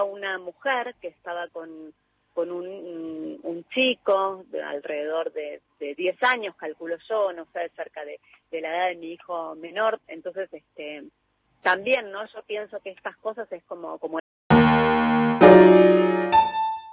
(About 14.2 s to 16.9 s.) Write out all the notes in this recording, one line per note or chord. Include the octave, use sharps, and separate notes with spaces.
D#2
F#3 D#4 F4 G#4 D5
A5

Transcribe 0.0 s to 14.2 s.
una mujer que estaba con, con un, un chico de alrededor de, de 10 años, calculo yo, no sé, cerca de la edad de mi hijo menor. Entonces, este, también, ¿no? Yo pienso que estas cosas es como, como